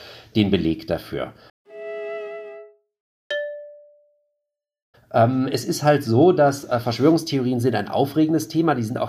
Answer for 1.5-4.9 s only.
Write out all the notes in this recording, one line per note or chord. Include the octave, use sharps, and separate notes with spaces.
G#4 E5
D5 G7